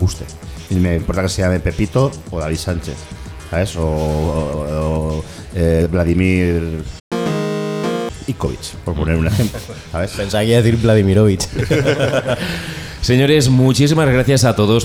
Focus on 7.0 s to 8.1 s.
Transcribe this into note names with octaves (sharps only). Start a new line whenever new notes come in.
F3 A#3
D#3 G#3
F3 A#3